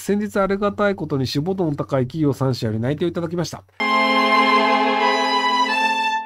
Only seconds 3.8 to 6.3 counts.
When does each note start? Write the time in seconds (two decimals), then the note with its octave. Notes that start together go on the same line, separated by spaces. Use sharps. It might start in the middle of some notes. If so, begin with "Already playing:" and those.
Already playing: A3 C4 G#4 C6
5.00 B5
5.68 A5